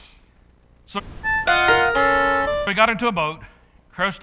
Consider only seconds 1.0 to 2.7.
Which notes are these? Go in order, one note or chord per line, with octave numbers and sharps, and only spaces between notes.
A5
F4 D#5 F5 F#5
A#4 A#5
C#4 A4 C6
D5